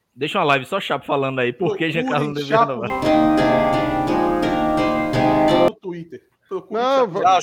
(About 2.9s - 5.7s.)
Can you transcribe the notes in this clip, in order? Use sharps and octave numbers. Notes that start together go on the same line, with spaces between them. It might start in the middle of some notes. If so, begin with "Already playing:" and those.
Already playing: G3 C4 C5
D#3 A#3 D#4
C3 D#3 A#3 D4 G#4
D#3 G3 D4
F3 G#3 D#4
D#3 A#3 D4 A#4
G3 A#3 D#4 C5
C3 D#3 G#3 D#4
F3 C4 D#4 D5